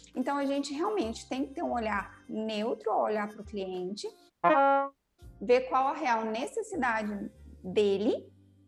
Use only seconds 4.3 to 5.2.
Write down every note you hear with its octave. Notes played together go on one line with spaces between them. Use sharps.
F3
D#4
C#4